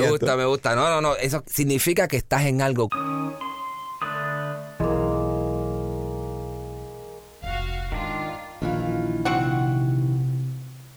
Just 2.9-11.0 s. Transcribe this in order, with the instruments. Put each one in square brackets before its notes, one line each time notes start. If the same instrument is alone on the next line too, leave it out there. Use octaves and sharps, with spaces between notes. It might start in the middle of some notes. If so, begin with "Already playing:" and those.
[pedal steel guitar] D#3 C#4 D#6
C6
D3 A3 D4 B4 D#6
[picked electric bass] B1 E3 [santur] G#3 A#3
[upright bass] F1 C#2 [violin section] F#4 F5
[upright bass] G#2 [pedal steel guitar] D#3 D4 [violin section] F4
[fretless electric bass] A#1 [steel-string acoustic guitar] D#3 E3 F4
[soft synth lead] C3 [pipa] C4 F#4 F#5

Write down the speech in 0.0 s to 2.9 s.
Me gusta, me gusta. No, no, no. Eso significa que estás en algo.